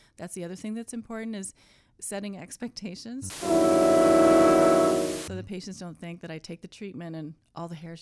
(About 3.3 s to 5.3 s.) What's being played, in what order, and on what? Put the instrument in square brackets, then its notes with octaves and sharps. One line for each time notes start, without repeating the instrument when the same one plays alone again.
[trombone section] E2 G2 D#3 F#3 E4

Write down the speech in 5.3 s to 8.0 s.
so the patients don't think that I take the treatment and all the hair is